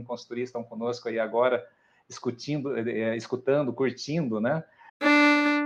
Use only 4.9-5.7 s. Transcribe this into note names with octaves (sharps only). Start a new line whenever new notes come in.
D4